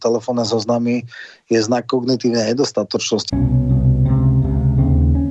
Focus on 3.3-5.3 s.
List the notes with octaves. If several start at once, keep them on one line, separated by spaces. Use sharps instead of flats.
C2 B2 C#4
C2 B2
C#2 C3 C4
C#2 C3
D#2 C#3 C4
C#4